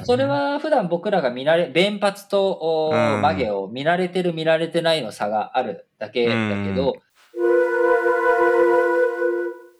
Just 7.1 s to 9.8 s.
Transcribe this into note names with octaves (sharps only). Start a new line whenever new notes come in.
F4 A#4 B4